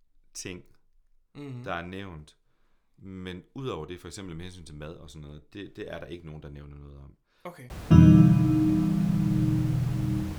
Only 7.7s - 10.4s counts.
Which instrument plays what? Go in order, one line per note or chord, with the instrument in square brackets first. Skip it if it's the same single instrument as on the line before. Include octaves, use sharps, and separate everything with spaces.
[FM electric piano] F2 B2 D3 E3 G3 D#4